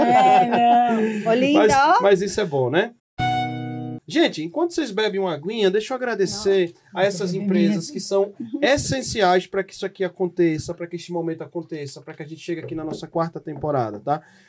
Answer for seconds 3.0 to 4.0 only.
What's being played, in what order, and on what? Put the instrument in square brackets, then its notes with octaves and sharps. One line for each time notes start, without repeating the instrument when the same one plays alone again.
[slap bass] B2 D#3 [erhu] F#5